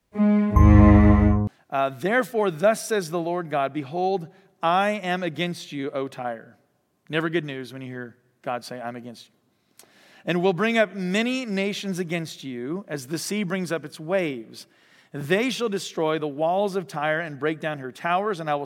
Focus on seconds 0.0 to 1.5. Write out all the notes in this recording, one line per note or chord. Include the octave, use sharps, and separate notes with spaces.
G#3
A1 D#2 G#2 C6